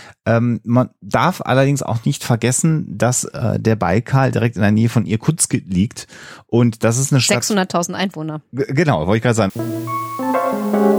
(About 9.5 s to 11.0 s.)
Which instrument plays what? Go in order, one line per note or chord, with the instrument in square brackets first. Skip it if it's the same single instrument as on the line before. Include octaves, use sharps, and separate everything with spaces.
[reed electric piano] A#2 E4
C#6
C4 A5
C5 C#5 E5 F5 C#6
G#3
G#3 C#4 G4 C#5 E5 F#5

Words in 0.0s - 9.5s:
Ähm, man darf allerdings auch nicht vergessen, dass äh, der Baikal direkt in der Nähe von Irkutsk liegt und das ist eine Stadt. 600.000 Einwohner. Genau, wollte ich gerade sagen.